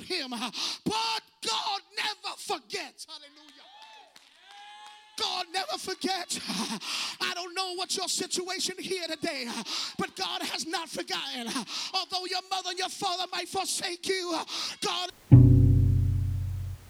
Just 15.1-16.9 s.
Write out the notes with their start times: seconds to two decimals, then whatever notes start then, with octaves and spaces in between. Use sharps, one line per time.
15.32 F#1 B2 C#4 D4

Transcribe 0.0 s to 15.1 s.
him. But God never forgets. Hallelujah. God never forgets. I don't know what your situation here today, but God has not forgotten. Although your mother and your father might forsake you, God